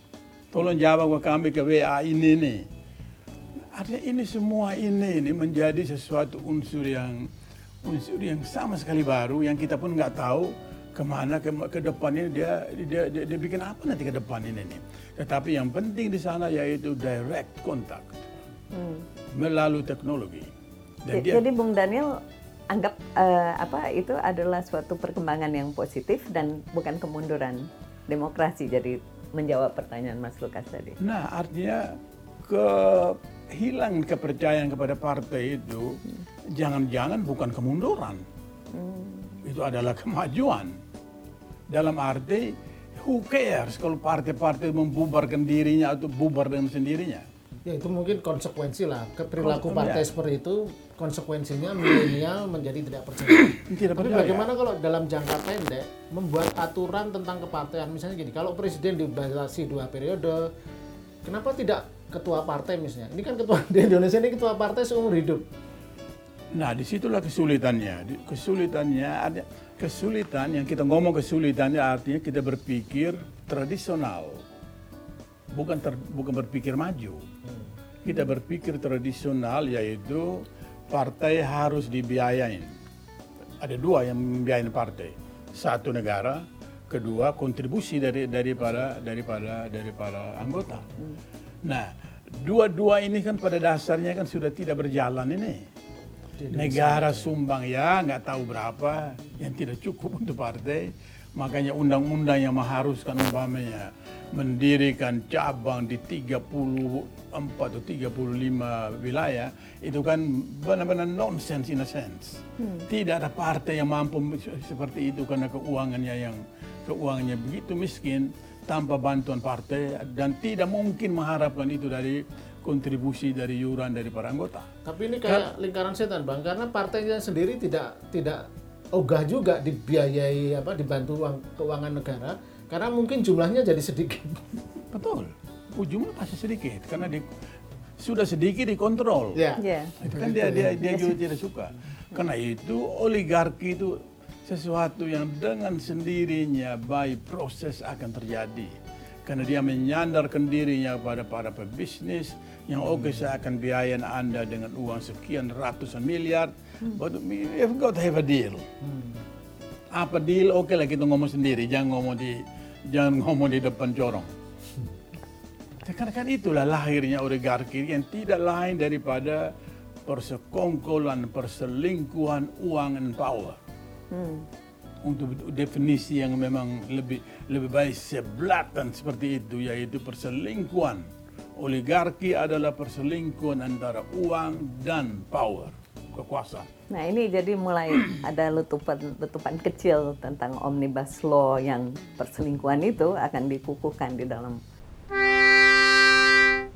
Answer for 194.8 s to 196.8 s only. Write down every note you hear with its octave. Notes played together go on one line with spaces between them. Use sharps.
C4 G4